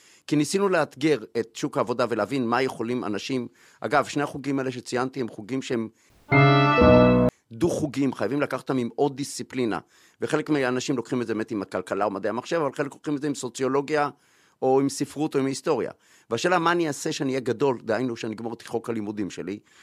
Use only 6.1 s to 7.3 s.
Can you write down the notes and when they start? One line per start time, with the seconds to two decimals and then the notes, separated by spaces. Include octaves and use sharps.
6.31 C#3 D4 E5 C7
6.77 B1 B3